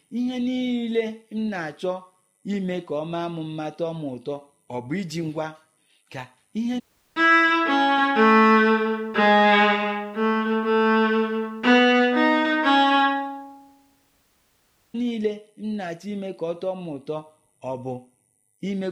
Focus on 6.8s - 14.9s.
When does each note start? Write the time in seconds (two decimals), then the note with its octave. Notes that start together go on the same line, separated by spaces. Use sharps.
7.16 E4
7.67 C#4
8.15 A3
9.15 G#3
10.15 A3
10.64 A3
11.63 B3
12.13 D#4
12.63 C#4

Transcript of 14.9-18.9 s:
niile m na-achọ ime ka ọ tọọ m ụtọ ọ bụ ime